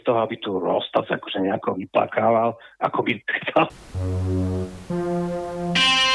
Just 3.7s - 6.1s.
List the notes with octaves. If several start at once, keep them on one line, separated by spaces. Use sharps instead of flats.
F#2
F3
C4